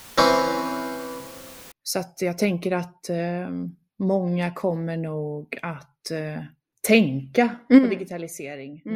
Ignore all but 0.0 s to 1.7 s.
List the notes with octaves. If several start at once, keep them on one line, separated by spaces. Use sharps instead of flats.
E3 C4 C#4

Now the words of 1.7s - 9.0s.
Så att jag tänker att ehm, många kommer nog att eh, tänka mm. på digitalisering mm.